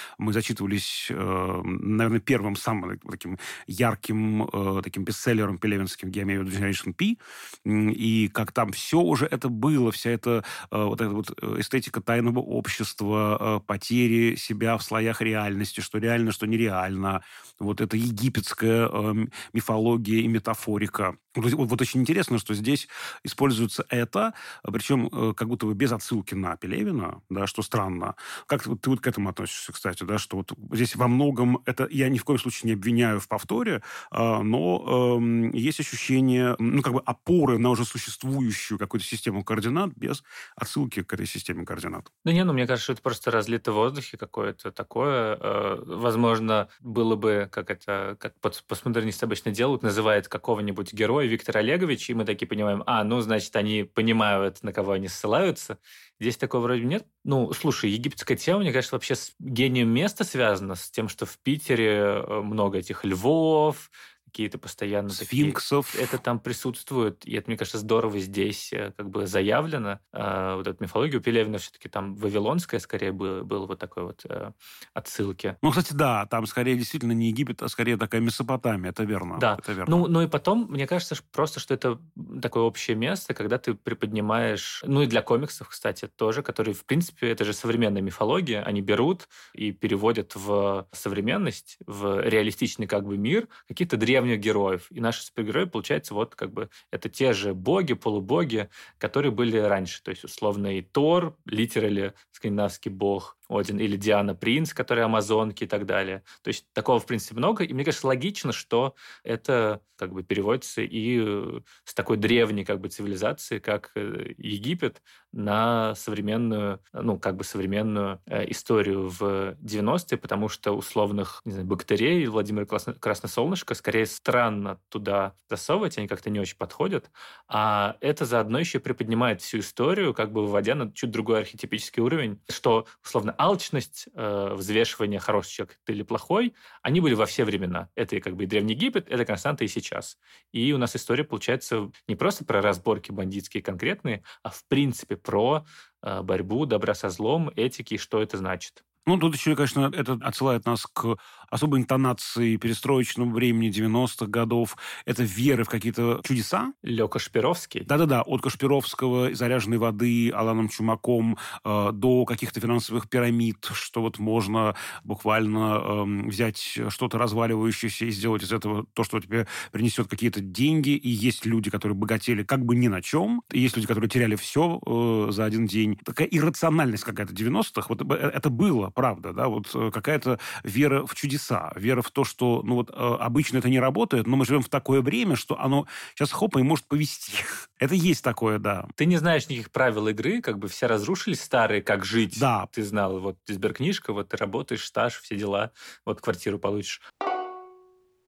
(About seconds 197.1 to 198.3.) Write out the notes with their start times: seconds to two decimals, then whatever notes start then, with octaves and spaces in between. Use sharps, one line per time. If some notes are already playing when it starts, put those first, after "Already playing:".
197.21 G4
197.27 F#4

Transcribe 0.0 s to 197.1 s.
мы зачитывались, э, наверное, первым самым таким ярким э, таким бестселлером пелевинским, я имею в виду Generation P, и как там все уже это было, вся эта вот эта вот эстетика тайного общества, потери себя в слоях реальности, что реально, что нереально. Вот это Египет египетская э, мифология и метафорика. Вот, очень интересно, что здесь используется это, причем э, как будто бы без отсылки на Пелевина, да, что странно. Как ты, ты вот к этому относишься, кстати, да, что вот здесь во многом это я ни в коем случае не обвиняю в повторе, э, но э, есть ощущение, ну, как бы опоры на уже существующую какую-то систему координат без отсылки к этой системе координат. Ну, не, ну, мне кажется, что это просто разлито в воздухе какое-то такое. Э, возможно, было бы, как это, как постмодернисты обычно делают, называет какого-нибудь героя Виктор Олегович, и мы такие понимаем, а, ну, значит, они понимают, на кого они ссылаются. Здесь такого вроде нет. Ну, слушай, египетская тема, мне кажется, вообще с гением места связана, с тем, что в Питере э, много этих львов, какие-то постоянно. Сфинксов. Такие. Это там присутствует, и это, мне кажется, здорово здесь э, как бы заявлено. Э, вот эта мифология у Пелевина все-таки там вавилонская скорее был, был вот такой вот э, отсылки. Ну, кстати, да, там скорее действительно не Египет, а скорее такая Месопотамия, это верно. Да, это верно. Ну, ну и потом, мне кажется, просто, что это такое общее место, когда ты приподнимаешь, ну и для комиксов, кстати, тоже, которые, в принципе, это же современная мифология, они берут и переводят в современность, в реалистичный как бы мир каких-то древних героев. И наши супергерои, получается, вот как бы это те же боги, полубоги, которые были раньше. То есть, условно, и Тор, литерали скандинавский бог, один, или Диана Принц, которые амазонки и так далее. То есть такого, в принципе, много. И мне кажется, логично, что это как бы переводится и э, с такой древней как бы цивилизации, как э, Египет, на современную, ну, как бы современную э, историю в 90-е, потому что условных, не знаю, бактерий Владимир Красносолнышко скорее странно туда засовывать, они как-то не очень подходят. А это заодно еще приподнимает всю историю, как бы выводя на чуть другой архетипический уровень, что, условно, алчность, э, взвешивание, хороший человек ты или плохой, они были во все времена. Это как бы и Древний Египет, это константа и сейчас. И у нас история получается не просто про разборки бандитские конкретные, а в принципе про э, борьбу добра со злом, этики, что это значит. Ну, тут еще, конечно, это отсылает нас к особой интонации перестроечного времени 90-х годов. Это веры в какие-то чудеса. Лё Кашпировский. Да-да-да, от Кашпировского, заряженной воды, Аланом Чумаком, э, до каких-то финансовых пирамид, что вот можно буквально э, взять что-то разваливающееся и сделать из этого то, что тебе принесет какие-то деньги. И есть люди, которые богатели как бы ни на чем. И есть люди, которые теряли все э, за один день. Такая иррациональность какая-то 90-х. Вот это было правда, да, вот э, какая-то вера в чудеса, вера в то, что, ну вот, э, обычно это не работает, но мы живем в такое время, что оно сейчас хопа и может повести. Это есть такое, да. Ты не знаешь никаких правил игры, как бы все разрушились старые, как жить. Да. Ты знал, вот сберкнижка, вот ты работаешь, стаж, все дела, вот квартиру получишь.